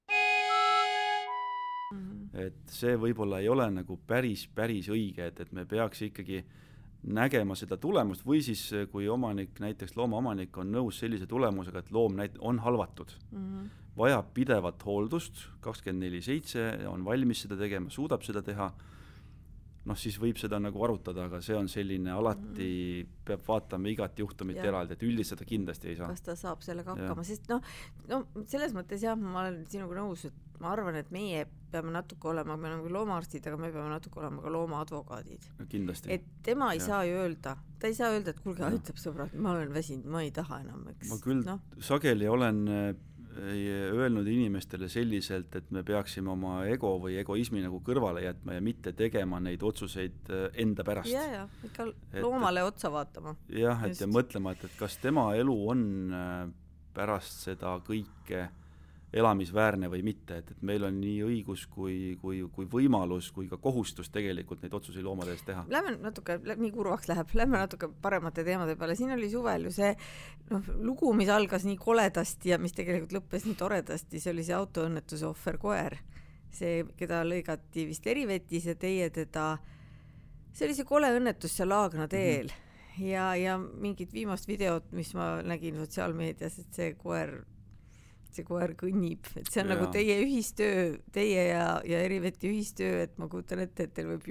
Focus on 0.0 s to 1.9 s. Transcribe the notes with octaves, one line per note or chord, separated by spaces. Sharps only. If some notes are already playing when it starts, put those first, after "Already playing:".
G#4 F#5 D#7
E6
G#5
B5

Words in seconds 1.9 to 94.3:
-hmm. et see võib-olla ei ole nagu päris, päris õige, et, et me peaks ikkagi nägema seda tulemust või siis, kui omanik, näiteks loomaomanik on nõus sellise tulemusega, et loom näit-, on halvatud mm, -hmm. vajab pidevat hooldust, kakskümmend neli seitse, on valmis seda tegema, suudab seda teha noh, siis võib seda nagu arutada, aga see on selline, alati mm. peab vaatama igat juhtumit ja. eraldi, et üldistada kindlasti ei saa. kas ta saab sellega hakkama, sest noh, no selles mõttes jah, ma olen sinuga nõus, et ma arvan, et meie peame natuke olema, me oleme küll loomaarstid, aga me peame natuke olema ka loomaadvokaadid no,. et tema ei ja. saa ju öelda, ta ei saa öelda, et kuulge, aitab sõbrad, ma olen väsinud, ma ei taha enam, eks. ma küll no. sageli olen öelnud inimestele selliselt, et me peaksime oma ego või egoismi nagu kõrvale jätma ja mitte tegema neid otsuseid äh, enda pärast. ja, ja ikka loomale et, otsa vaatama. jah, et ja mõtlema, et, et kas tema elu on äh, pärast seda kõike elamisväärne või mitte, et, et meil on nii õigus kui, kui, kui võimalus kui ka kohustus tegelikult neid otsuseid loomade eest teha. Lähme natuke, nii kurvaks läheb, lähme natuke paremate teemade peale, siin oli suvel ju see noh, lugu, mis algas nii koledasti ja mis tegelikult lõppes nii toredasti, see oli see autoõnnetuse ohver koer. see, keda lõigati vist erivetis ja teie teda, see oli see kole õnnetus seal Laagna teel mm. -hmm. ja, ja mingit viimast videot, mis ma nägin sotsiaalmeedias, et see koer see koer kõnnib, et see on ja. nagu teie ühistöö, teie ja, ja Eriveti ühistöö, et ma kujutan ette, et teil võib